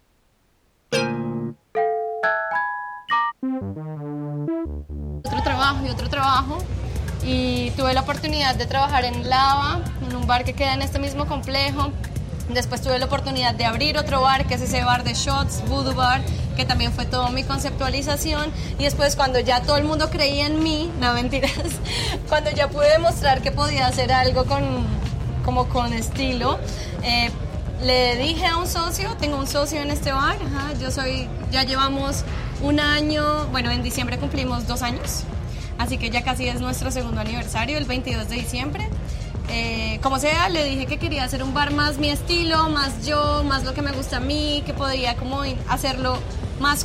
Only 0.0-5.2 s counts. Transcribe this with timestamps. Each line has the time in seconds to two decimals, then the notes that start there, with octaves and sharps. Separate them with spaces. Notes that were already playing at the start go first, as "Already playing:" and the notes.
0.93 D2 A#2 A#4 C5 G#5
1.75 A4 F5 G5
2.23 E5 G5 A5 E6 F#6 G#6
2.51 G#5 B5 G#6
3.09 A#5 D6 A#6 F#7
3.43 C4
3.61 G2
3.76 D#3
3.97 D3
4.48 E4
4.65 D2
4.89 D2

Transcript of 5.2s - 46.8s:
otro trabajo y otro trabajo. Y tuve la oportunidad de trabajar en Lava, en un bar que queda en este mismo complejo. Después tuve la oportunidad de abrir otro bar, que es ese bar de shots, Voodoo Bar, que también fue toda mi conceptualización. Y después cuando ya todo el mundo creía en mí, no mentiras, cuando ya pude demostrar que podía hacer algo con, como con estilo, eh, le dije a un socio, tengo un socio en este bar, yo soy, ya llevamos un año, bueno, en diciembre cumplimos dos años, así que ya casi es nuestro segundo aniversario, el 22 de diciembre. Eh, como sea, le dije que quería hacer un bar más mi estilo, más yo, más lo que me gusta a mí, que podía como hacerlo más